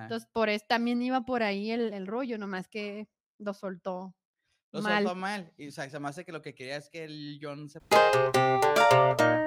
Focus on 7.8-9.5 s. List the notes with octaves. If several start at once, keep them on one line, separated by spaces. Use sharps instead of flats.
D#3 G#4 C5
C3
C3 G4
D3
D5 F5 A#5
C3
A#2 D#4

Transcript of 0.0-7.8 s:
Entonces, por eso también iba por ahí el, el rollo, nomás que lo soltó Lo mal. soltó mal. Y, o sea, se me hace que lo que quería es que el John se